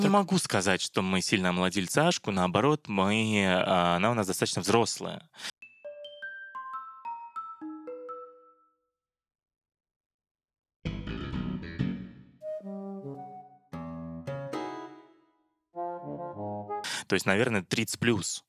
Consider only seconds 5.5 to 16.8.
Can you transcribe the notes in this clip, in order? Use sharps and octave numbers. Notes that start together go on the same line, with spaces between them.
E7
D5
G7
G6
C6
E6
A#5
E6
D#4
B4
E6
G1 E3
A1 G2
C#2 G2
D#1 B1
E2
B1 C#3 F#3 A#3
D#5
G3
C#3
F#5
E2
C#3
D#4 E4 F#4 G#4
F3
D2
F3
G#2
G#4